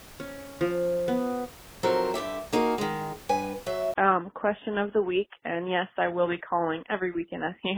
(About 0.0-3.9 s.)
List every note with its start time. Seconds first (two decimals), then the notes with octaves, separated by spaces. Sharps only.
0.20 C#4
0.61 F3
1.08 B3
1.83 F3 F#3 C4 D#4 A4 A#4
2.14 G2 D3 G4 E5
2.53 A#3 D#4 F#4 G#4 A#4
2.78 D#3 G#3
3.29 G2 B4 G#5
3.66 F#3 E5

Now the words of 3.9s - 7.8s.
Um, question of the week, and yes, I will be calling every week and asking